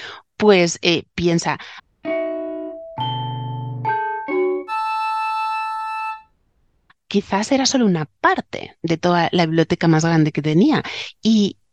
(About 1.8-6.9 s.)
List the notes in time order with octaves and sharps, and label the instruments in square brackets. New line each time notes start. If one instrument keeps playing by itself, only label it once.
[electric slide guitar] D#4 F#4 [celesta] E5
[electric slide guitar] B2 D3 [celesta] A5 G7
[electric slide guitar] G#4 A4 [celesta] A5 G6
[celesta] D4 F#4 [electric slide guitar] C#5
[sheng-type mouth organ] A5 E6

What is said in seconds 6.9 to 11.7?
quizás era solo una parte de toda la biblioteca más grande que tenía. Y,